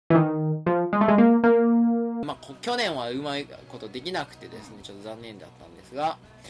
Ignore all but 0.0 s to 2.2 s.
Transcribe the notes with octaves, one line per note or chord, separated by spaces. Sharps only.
E3
D#3
F3
G#3
A3
G#3
A#3
A#3